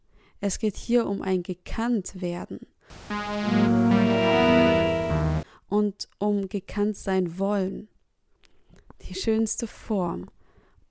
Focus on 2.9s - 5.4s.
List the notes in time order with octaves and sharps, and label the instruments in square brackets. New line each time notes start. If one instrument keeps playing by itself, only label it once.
[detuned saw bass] G#3
[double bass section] A2 F#3 A#3
[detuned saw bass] G3 [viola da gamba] E4 A#4
[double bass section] E2 G2 [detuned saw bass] B3
[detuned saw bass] D#2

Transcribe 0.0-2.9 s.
Es geht hier um ein Gekanntwerden